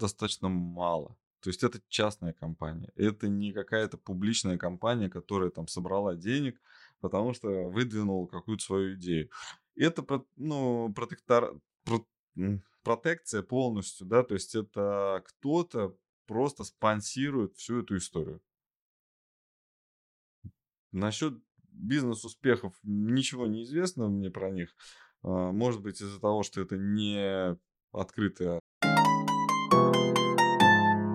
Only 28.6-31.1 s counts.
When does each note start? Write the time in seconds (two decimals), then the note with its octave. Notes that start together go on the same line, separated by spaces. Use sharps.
28.82 D#3 G#3 C#4 F5
28.97 A#5
29.05 B5
29.28 B5
29.49 C6
29.71 C3 F3 G#3 B3 C#6
29.93 C6
30.16 C6
30.38 A#5
30.60 G#2 F3 G#3 A5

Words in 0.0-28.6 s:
достаточно мало. То есть это частная компания. Это не какая-то публичная компания, которая там собрала денег, потому что выдвинула какую-то свою идею. Это ну, протектор, протекция полностью, да, то есть это кто-то просто спонсирует всю эту историю. Насчет бизнес-успехов ничего не известно мне про них. А, может быть, из-за того, что это не открытая